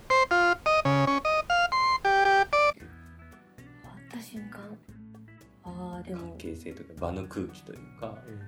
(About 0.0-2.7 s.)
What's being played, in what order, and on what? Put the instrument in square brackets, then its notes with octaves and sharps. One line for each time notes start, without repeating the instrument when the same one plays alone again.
[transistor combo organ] C5
F4
D#5
C#3
C#4
D#5
F5
C6
G4
G4
D5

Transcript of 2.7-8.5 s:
変わった瞬間？あでも。関係性とか場の空気というか、